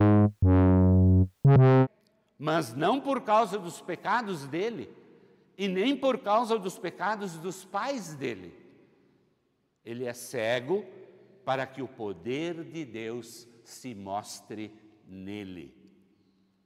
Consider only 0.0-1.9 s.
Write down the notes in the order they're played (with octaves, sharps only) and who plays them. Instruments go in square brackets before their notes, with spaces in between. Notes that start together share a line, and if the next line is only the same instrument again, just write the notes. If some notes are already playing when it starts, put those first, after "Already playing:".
Already playing: [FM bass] G#2
F#2
C#3
C3